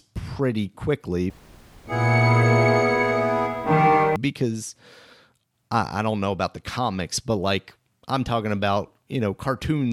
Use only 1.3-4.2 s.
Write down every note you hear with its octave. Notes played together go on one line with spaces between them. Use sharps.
A#2 B3 E4 G#4 C#7
D#3 G3 D4 G4